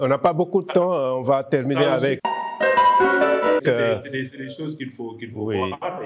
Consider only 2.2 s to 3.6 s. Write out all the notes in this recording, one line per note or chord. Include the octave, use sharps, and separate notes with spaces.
A#5
C5 D#5
B5
C#4 F4 F#4
A4 D5
D#4 A#4 B4